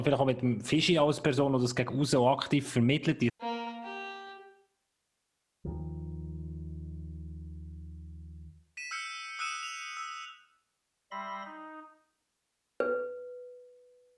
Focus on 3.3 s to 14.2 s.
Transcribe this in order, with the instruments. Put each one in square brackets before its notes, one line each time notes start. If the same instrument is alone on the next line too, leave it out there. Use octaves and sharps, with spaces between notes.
[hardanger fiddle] A#3 A#4
G4
[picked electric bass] D#2 D#3 F3
[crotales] B6 D#7 E7
E6 F6 G6 C#7
D#6 E6 F#6 C#7 D#7 E7
F7
E6
[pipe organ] G3 E5 B5 C6 A#6
D#4
[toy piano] B4